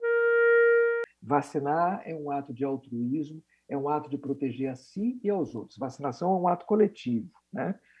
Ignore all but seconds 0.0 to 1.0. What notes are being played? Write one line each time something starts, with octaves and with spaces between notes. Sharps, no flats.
A#4